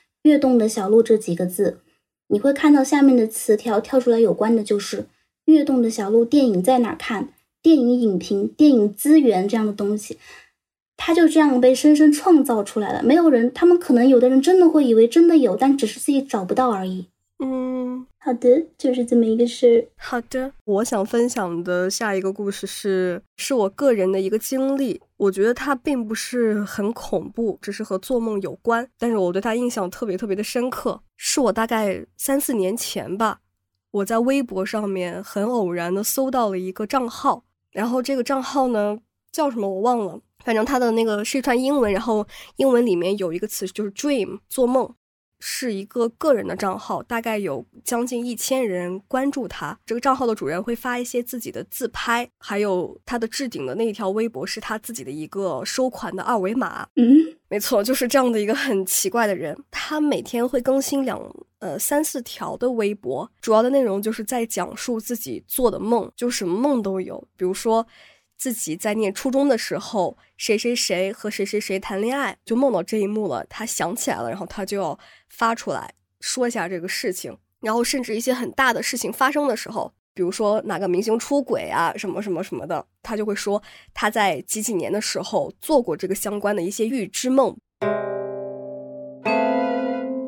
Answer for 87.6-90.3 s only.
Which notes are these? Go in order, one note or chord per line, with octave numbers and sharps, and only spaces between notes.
C3 G#3 D5
A3 B3 C4 G#4 B4 C5 F5